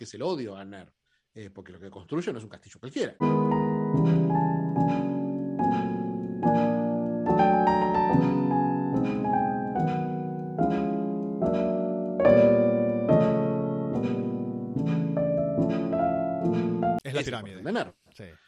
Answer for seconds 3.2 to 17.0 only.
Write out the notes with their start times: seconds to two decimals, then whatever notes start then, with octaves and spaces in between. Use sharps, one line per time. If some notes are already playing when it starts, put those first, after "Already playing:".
Already playing: D#3 G#3 B3 E4 B5
3.51 A#5
3.93 C#3 E3 G3
4.30 G#5
4.35 A5
4.76 C#3 F#3 A#3 D4 G#5
5.59 A#2 F#3 A3 C4 G#5
6.42 A#2 F3 A#3 D4 G#5
7.26 F#3 A3 D4 A5
7.39 G5
7.53 G#5
7.67 A#5
7.82 A#5
7.94 A5
8.10 C#3 F#3 B3
8.51 G#5
8.92 B2 G#3 C4 D#4
9.24 G#5
9.33 G5
9.75 D#3 F#3 B3 F#5
10.58 F3 G#3 C#4 E4 F5
11.41 F#3 A#3 D4 E5
12.20 C#5
12.25 A#2 G3 B3 D5
13.08 C#3 F3 A3 C#4 D#5
13.92 A#2 G3 B3
14.75 C#3 E3 A3 D4
15.17 D5
15.37 E5
15.57 A2 F3 A3 C#4 E4
15.93 E5
15.99 F5
16.41 A#2 F3 A3
16.83 F5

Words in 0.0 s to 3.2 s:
es el odio a Ner. Eh, porque lo que construye no es un castillo cualquiera.